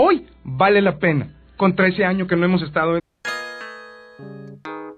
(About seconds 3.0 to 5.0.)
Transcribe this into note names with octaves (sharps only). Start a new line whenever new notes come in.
A#3 F4 B4 D#5 G#5
A3
C#3 G3
D#3 D#4 G#4 B4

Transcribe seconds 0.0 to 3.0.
hoy vale la pena contra ese año que no hemos estado